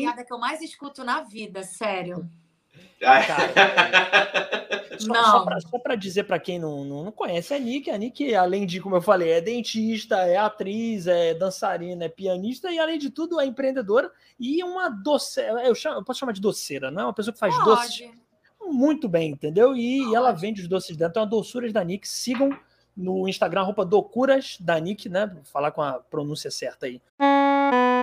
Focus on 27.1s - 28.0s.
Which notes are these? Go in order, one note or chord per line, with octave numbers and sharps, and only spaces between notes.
C#4
B3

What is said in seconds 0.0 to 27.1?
é a piada que eu mais escuto na vida, sério. Cara, só, não. Só para dizer para quem não, não, não, conhece a Nick, a Nick, além de, como eu falei, é dentista, é atriz, é dançarina, é pianista e, além de tudo, é empreendedora e uma doceira. Eu, chamo, eu posso chamar de doceira, não é uma pessoa que faz Pode. doces muito bem, entendeu? E, e ela vende os doces dentro. Então, a doçuras da Nick, sigam no Instagram, roupa Docuras da Nick, né? Vou falar com a pronúncia certa aí.